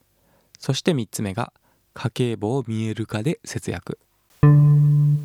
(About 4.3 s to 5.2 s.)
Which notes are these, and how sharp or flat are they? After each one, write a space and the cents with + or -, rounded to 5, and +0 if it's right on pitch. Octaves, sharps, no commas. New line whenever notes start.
D3 -5